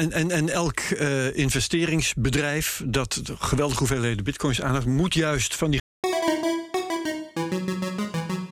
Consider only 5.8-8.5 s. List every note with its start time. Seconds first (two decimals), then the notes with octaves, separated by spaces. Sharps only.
6.04 F#4
6.13 E4
6.23 E4
6.28 D#4
6.43 E4
6.74 F#4
6.90 E4
7.05 D#4
7.36 E3
7.52 F#3
7.67 F#3
7.83 F#3
7.98 G#3
8.14 E3
8.29 F#3